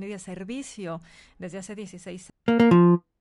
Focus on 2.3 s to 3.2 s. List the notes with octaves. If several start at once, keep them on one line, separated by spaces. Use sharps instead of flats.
A#3
A#3
F3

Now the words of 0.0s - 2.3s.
y de servicio desde hace 16